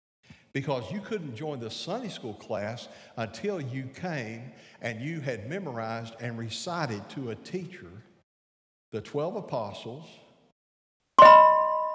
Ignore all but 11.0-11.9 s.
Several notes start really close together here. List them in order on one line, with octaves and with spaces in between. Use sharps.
C6 D#5 B5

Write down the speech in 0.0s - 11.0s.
because you couldn't join the Sunday school class until you came and you had memorized and recited to a teacher the 12 apostles,